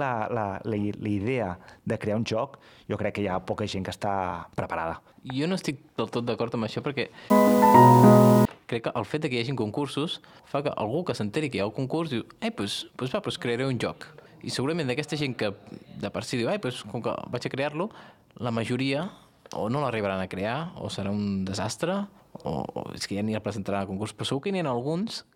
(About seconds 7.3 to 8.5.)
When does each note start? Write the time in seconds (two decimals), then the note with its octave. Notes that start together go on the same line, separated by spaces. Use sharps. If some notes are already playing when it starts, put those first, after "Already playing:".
Already playing: G#3 B3 B5
7.47 B3
7.62 A5
7.74 B2 A#5
8.03 G#3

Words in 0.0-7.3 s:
la, la, la, la idea de crear un joc, jo crec que hi ha poca gent que està preparada. Jo no estic del tot d'acord amb això perquè